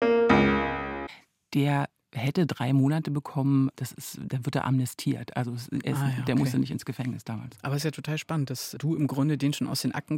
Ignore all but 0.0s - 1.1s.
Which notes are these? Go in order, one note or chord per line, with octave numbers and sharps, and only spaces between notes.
A#3
C#2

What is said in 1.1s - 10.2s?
der hätte drei Monate bekommen, das ist, dann wird er amnestiert. Also ist, ah, ja, der okay. musste nicht ins Gefängnis damals. Aber es ist ja total spannend, dass du im Grunde den schon aus den Akten